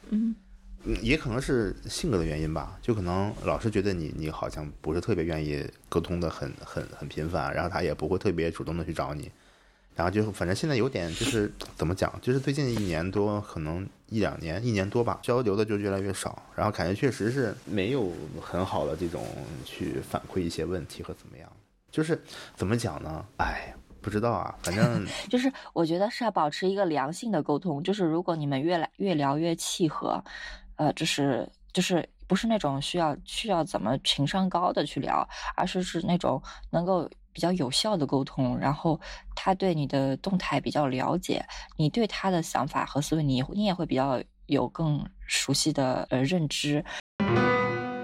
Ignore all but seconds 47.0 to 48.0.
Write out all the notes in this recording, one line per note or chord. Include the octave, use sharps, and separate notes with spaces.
G3
A#2
B3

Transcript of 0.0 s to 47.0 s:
嗯，也可能是性格的原因吧。就可能老师觉得你你好像不是特别愿意沟通的很很很频繁，然后他也不会特别主动的去找你。然后就反正现在有点就是怎么讲，就是最近一年多，可能一两年、一年多吧，交流的就越来越少，然后感觉确实是没有很好的这种去反馈一些问题和怎么样，就是怎么讲呢？哎，不知道啊，反正 就是我觉得是要保持一个良性的沟通，就是如果你们越来越聊越契合，呃，就是就是不是那种需要需要怎么情商高的去聊，而是是那种能够。比较有效的沟通，然后他对你的动态比较了解，你对他的想法和思维，你你也会比较有更熟悉的呃认知，